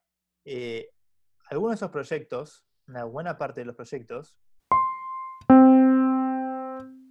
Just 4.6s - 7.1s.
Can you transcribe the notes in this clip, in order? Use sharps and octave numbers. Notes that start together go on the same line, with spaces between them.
C6
C4